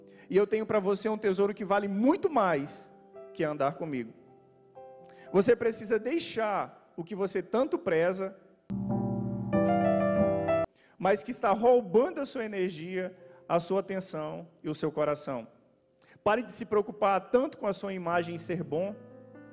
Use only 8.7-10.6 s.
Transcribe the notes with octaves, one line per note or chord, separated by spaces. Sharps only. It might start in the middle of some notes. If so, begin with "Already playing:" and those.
Already playing: C2 A#2 G3
C2 A#2 G3
G2 E3 G3 D5
F5
D5
E5
D5
G2 E3 G3 D5
E5